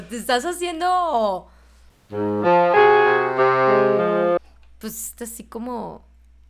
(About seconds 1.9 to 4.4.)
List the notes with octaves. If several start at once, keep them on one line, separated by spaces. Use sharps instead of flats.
G#2
F3
C3 F#4 G#4
C3
C3
G#3
F3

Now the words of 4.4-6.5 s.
Pues así como.